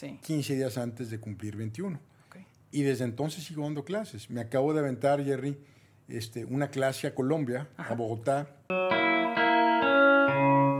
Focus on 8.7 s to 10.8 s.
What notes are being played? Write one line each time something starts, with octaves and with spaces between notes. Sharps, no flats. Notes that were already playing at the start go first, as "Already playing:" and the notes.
Already playing: F#3
A#3 E4
A#3 E4
C#4
C#3